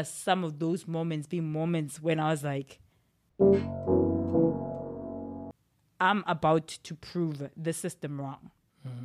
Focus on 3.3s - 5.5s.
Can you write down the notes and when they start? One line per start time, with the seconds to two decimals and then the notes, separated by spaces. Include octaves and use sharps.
3.40 F#1 G3
3.87 F#2 E3 F#3 B3
4.34 F#1 E3